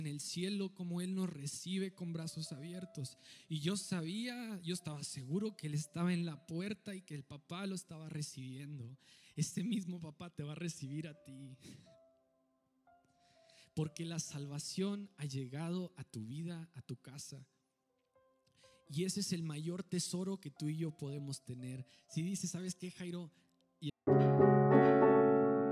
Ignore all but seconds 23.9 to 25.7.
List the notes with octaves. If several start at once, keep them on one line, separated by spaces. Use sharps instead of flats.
C#3 G#3 C#4 F#4
C#3 G#3 C#4 F#4
A3 C#4 F#4 A4
A3 C#4 F#4 A4